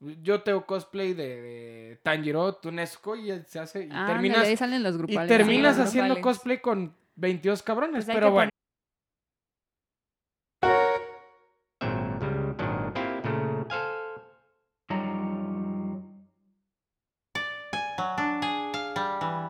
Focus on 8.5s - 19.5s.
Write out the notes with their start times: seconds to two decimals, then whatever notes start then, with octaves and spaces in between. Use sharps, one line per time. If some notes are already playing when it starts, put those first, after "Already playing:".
10.63 F#4 A#4 C#5
11.81 G#1 A#2 F#3 C4 E5
12.21 C#2 C#3 G3
12.59 G#1 A#2 D#3 F#3 D4
12.95 A#3 C4 E4 F4 G4
13.24 A#2 C#3 A3
13.70 A4 C5 F5 G#5
14.90 F#2 F3 G3 D#4 C#5 A#5
17.35 D5
17.73 G#5
17.98 F#3
18.18 D4
18.42 G#4
18.74 F5
18.96 G3
19.21 E3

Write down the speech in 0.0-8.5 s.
Yo tengo cosplay de, de Tanjiro, Tunesco y se hace, y ándale, terminas, ahí salen los y grupales. terminas Sí, los haciendo grupales. cosplay con 22 cabrones, Pues hay pero que bueno.